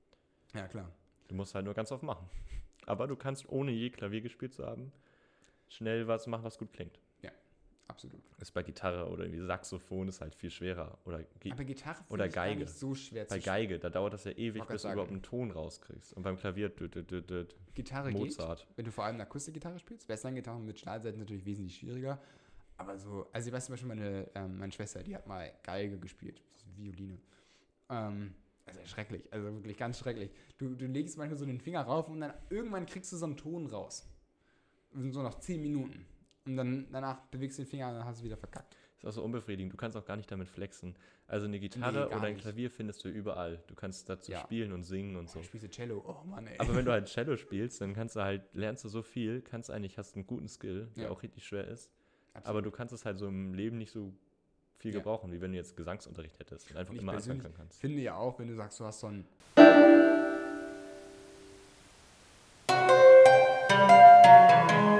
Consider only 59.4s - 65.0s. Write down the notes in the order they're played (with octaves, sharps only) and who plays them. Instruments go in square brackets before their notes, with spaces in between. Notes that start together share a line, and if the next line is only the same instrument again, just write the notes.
[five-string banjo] D4 E4 G4
[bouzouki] F#4
C5
G5
G3
F5
F#3
E3
G#3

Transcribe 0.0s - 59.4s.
Ja, klar. Du musst halt nur ganz oft machen. Aber du kannst, ohne je Klavier gespielt zu haben, schnell was machen, was gut klingt. Absolut. Ist bei Gitarre oder irgendwie Saxophon ist halt viel schwerer. Oder Gi Aber Gitarre Oder gar Geige. nicht so schwer bei Geige, da dauert das ja ewig, bis du überhaupt einen Ton rauskriegst. Und beim Klavier, dü, dü, dü, dü. Gitarre geht. Mozart. Wenn du vor allem eine Akustikgitarre spielst, Western-Gitarren mit Stahlseiten natürlich wesentlich schwieriger. Aber so, also ich weiß zum Beispiel, meine, ähm, meine Schwester, die hat mal Geige gespielt, Violine. Ähm, also schrecklich, also wirklich ganz schrecklich. Du, du legst manchmal so den Finger rauf und dann irgendwann kriegst du so einen Ton raus. So nach 10 Minuten. Und dann danach bewegst du den Finger und dann hast du wieder verkackt. Ist auch so unbefriedigend. Du kannst auch gar nicht damit flexen. Also eine Gitarre Nee, oder ein nicht. Klavier findest du überall. Du kannst dazu Ja. spielen und singen und so. Spielst du Cello, oh Mann, ey. Aber wenn du halt Cello spielst, dann kannst du halt, lernst du so viel, kannst eigentlich, hast einen guten Skill, der Ja. auch richtig schwer ist. Absolut. Aber du kannst es halt so im Leben nicht so viel Ja. gebrauchen, wie wenn du jetzt Gesangsunterricht hättest und einfach Und ich immer anfangen kannst. finde ja auch, wenn du sagst, du hast so ein,